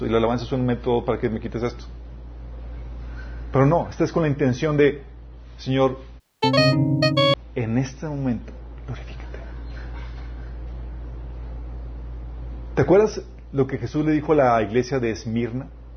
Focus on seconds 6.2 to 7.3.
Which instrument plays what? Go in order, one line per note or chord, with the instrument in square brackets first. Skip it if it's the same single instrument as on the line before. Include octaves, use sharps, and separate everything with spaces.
[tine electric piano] C3 C4 [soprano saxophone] A4
[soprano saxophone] C#5
[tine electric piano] C#3 C#4 [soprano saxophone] D#5
[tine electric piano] D#3 D#4
[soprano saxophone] D#5
C#5